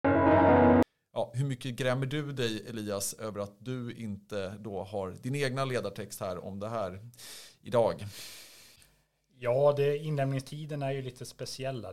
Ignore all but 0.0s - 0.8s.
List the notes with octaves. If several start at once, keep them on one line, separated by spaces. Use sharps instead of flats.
F#1 C#4
E4
F#2 E3 D#4
C#4
F#1 B3